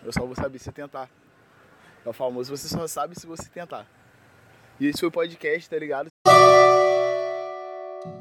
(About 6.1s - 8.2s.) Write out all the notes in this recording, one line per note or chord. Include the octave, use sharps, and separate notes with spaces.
F#4 D5 E5 D6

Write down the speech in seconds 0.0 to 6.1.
Eu só vou saber se tentar. É o famoso, você só sabe se você tentar. E esse foi o podcast, tá ligado?